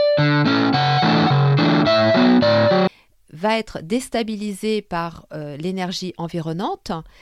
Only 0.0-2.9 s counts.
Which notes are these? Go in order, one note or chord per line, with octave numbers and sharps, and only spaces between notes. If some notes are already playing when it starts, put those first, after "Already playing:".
Already playing: D5
D3
A3 C#4
C#3 F#5
E3 A3 D4
C#3
E3 A3 D4
A2 E5
F#3 B3
A2 D5
F#3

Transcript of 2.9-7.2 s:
va être déstabilisé par euh, l'énergie environnante